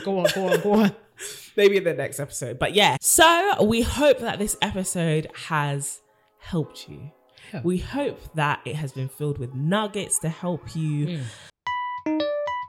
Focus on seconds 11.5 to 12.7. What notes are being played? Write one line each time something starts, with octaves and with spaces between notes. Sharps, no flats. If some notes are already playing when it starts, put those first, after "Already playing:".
B5
D#4
D5
B5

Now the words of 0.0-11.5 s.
Go on, go on, go on. maybe in the next episode. But yeah, so we hope that this episode has helped you. Yeah. We hope that it has been filled with nuggets to help you mm.